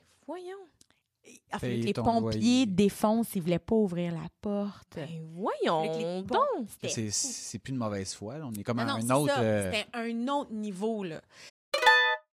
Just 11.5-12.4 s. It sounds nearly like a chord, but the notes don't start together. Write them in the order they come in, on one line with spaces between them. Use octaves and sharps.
D5 D#5 B4 A5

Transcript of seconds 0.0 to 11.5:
voyons. En fait, Payer les pompiers défoncent, ils voulaient pas ouvrir la porte. Ben, voyons donc. C'est, plus de mauvaise foi. là. On est comme Non, à non, un autre. euh, C'était un autre niveau, là.